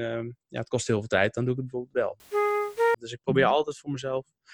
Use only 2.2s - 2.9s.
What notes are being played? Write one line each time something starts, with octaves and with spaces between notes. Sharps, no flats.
G#4
A#4